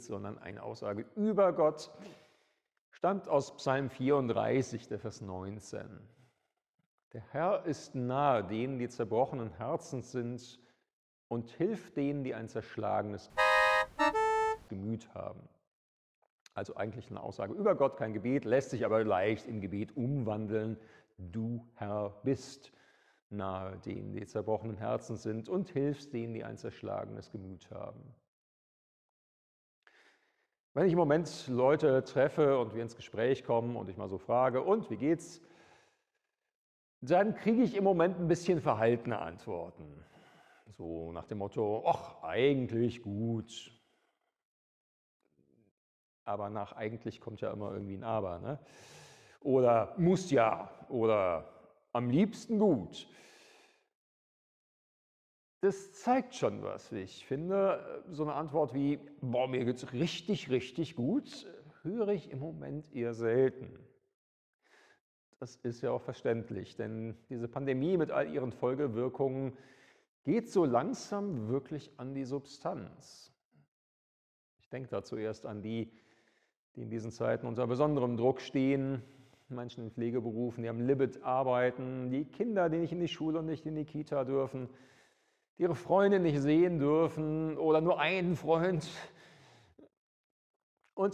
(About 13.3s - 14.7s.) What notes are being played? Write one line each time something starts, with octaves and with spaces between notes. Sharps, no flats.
C5 D#5 G#5 A#5 B5
D4 D#4 A5 A#5 E6
A4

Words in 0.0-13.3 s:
sondern eine Aussage über Gott, stammt aus Psalm 34, der Vers 19. Der Herr ist nahe denen, die zerbrochenen Herzens sind und hilft denen, die ein zerschlagenes